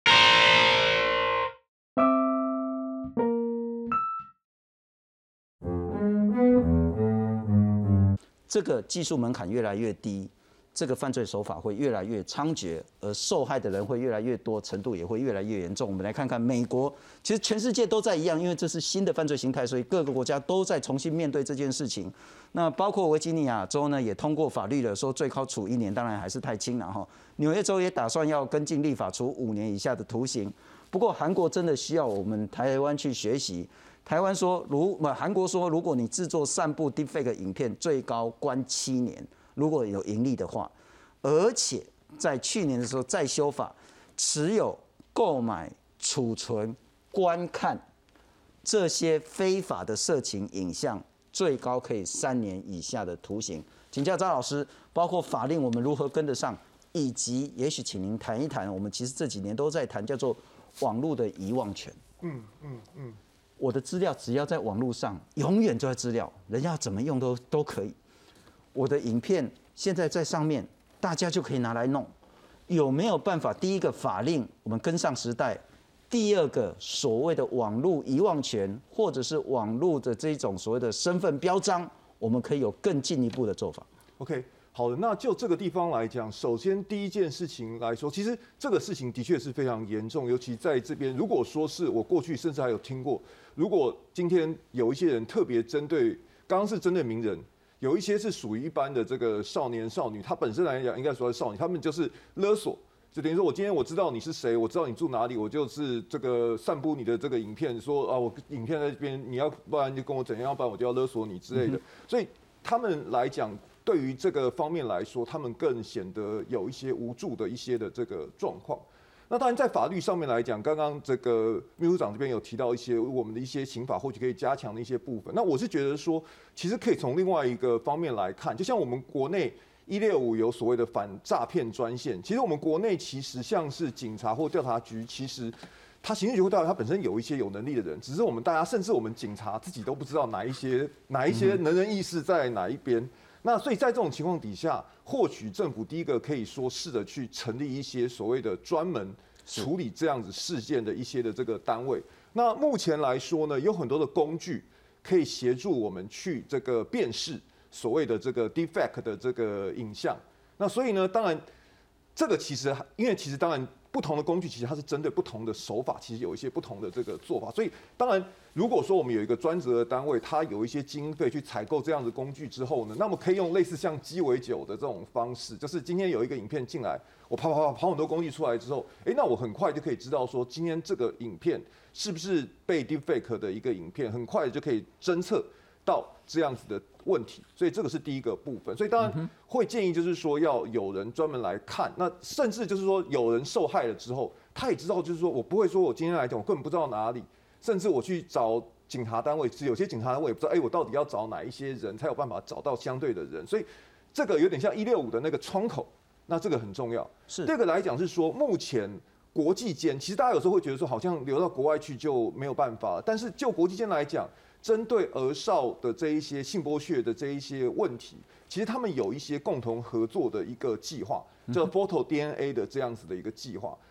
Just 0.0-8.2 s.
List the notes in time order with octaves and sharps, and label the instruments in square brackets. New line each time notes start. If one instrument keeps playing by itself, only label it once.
[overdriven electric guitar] A#4 C5
[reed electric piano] C4 E5 D6 E6
A#3 A#4
E6
[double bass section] F2
G#3
B3
E2
A2
G#2
G2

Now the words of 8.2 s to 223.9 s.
这个技术门槛越来越低。这个犯罪手法会越来越猖獗，而受害的人会越来越多，程度也会越来越严重。我们来看看美国，其实全世界都在一样，因为这是新的犯罪形态，所以各个国家都在重新面对这件事情。那包括维吉尼亚州呢，也通过法律了，说最高处一年，当然还是太轻了哈。纽约州也打算要跟进立法，处五年以下的徒刑。不过韩国真的需要我们台湾去学习。台湾说，如不韩国说，如果你制作散布 deepfake 影片，最高关七年。如果有盈利的话，而且在去年的时候再修法，持有、购买、储存、观看这些非法的色情影像，最高可以三年以下的徒刑。请教张老师，包括法令我们如何跟得上，以及也许请您谈一谈，我们其实这几年都在谈叫做网络的遗忘权。嗯嗯嗯，我的资料只要在网络上，永远就在资料，人家怎么用都都可以。我的影片现在在上面，大家就可以拿来弄。有没有办法？第一个法令，我们跟上时代；第二个所谓的网络遗忘权，或者是网络的这种所谓的身份标章，我们可以有更进一步的做法。OK，好的。那就这个地方来讲，首先第一件事情来说，其实这个事情的确是非常严重，尤其在这边，如果说是我过去甚至还有听过，如果今天有一些人特别针对，刚刚是针对名人。有一些是属于一般的这个少年少女，他本身来讲应该说是少女，他们就是勒索，就等于说我今天我知道你是谁，我知道你住哪里，我就是这个散布你的这个影片，说啊我影片在这边，你要不然就跟我怎样，要不然我就要勒索你之类的。所以他们来讲，对于这个方面来说，他们更显得有一些无助的一些的这个状况。那当然，在法律上面来讲，刚刚这个秘书长这边有提到一些我们的一些刑法或许可以加强的一些部分。那我是觉得说，其实可以从另外一个方面来看，就像我们国内一六五有所谓的反诈骗专线，其实我们国内其实像是警察或调查局，其实他刑事局会调查，他本身有一些有能力的人，只是我们大家甚至我们警察自己都不知道哪一些哪一些能人异士在哪一边。那所以在这种情况底下，或许政府第一个可以说试着去成立一些所谓的专门处理这样子事件的一些的这个单位。那目前来说呢，有很多的工具可以协助我们去这个辨识 所谓的这个 defect 的这个影像。那所以呢，当然这个其实因为其实当然。不同的工具其实它是针对不同的手法，其实有一些不同的这个做法。所以当然，如果说我们有一个专责的单位，它有一些经费去采购这样的工具之后呢，那么可以用类似像鸡尾酒的这种方式，就是今天有一个影片进来，我啪啪啪跑很多工具出来之后，哎，那我很快就可以知道说今天这个影片 是不是被 deepfake 的一个影片，很快就可以侦测。到这样子的问题，所以这个是第一个部分。所以当然会建议，就是说要有人专门来看。那甚至就是说有人受害了之后，他也知道，就是说我不会说我今天来讲，我根本不知道哪里。甚至我去找警察单位，有些警察单位也不知道，哎，我到底要找哪一些人才有办法找到相对的人。所以这个有点像一六五的那个窗口。那这个很重要。是这个来讲是说，目前国际间其实大家有时候会觉得说，好像流到国外去就没有办法。但是就国际间来讲，针对儿少的这一些性剥削的这一些问题，其实他们有一些共同合作的一个计划，叫 Photo DNA 的这样子的一个计划。